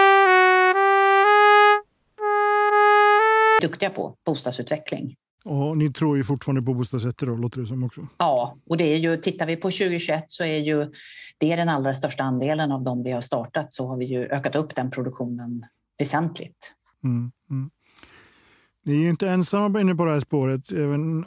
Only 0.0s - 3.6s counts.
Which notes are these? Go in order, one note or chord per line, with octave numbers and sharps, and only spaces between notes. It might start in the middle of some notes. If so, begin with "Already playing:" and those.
Already playing: G4
F#4
G4
G#4
G#4
G#4
A4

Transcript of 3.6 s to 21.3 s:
duktiga på, bostadsutveckling. Och ni tror ju fortfarande på bostadsrätter då, låter det som också? Ja, och det är ju, tittar vi på 2021 så är ju det den allra största andelen av de vi har startat så har vi ju ökat upp den produktionen väsentligt. Mm, mm. Ni är ju inte ensamma inne på det här spåret. Även